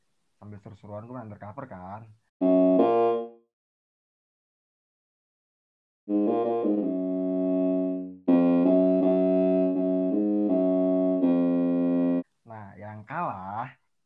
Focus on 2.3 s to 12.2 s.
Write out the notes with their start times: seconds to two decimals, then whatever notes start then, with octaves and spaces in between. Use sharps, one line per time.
2.41 F#2
2.78 A#2
6.08 G#2
6.27 A#2
6.45 A#2
6.63 G#2
6.77 G#2
6.82 F#2
8.28 F2
8.65 F#2
9.02 F#2
9.75 F#2
10.11 G#2
10.49 F#2
11.21 F2